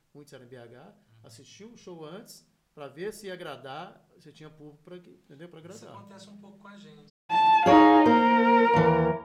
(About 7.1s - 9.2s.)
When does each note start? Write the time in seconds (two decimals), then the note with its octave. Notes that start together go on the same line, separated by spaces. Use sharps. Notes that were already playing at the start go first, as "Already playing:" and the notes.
7.30 A5
7.66 D#4 G#4 C#5 F5
8.06 A#3 A#4 C5
8.74 D#2 E3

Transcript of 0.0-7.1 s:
muitos eram em BH, assistia o show antes para ver se ia agradar, se tinha público para entendeu? Para Isso agradar. acontece um pouco com a gente.